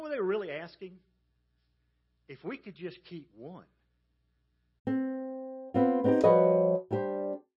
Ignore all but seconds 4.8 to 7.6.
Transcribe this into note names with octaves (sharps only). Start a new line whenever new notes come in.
C4
B3 C4 F4
B3 C4 D#4 F#4 G4
F3 G3 F#4 B4 C#5 D#5
G3 D4 G4 C5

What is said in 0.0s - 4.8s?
what they were really asking? If we could just keep one,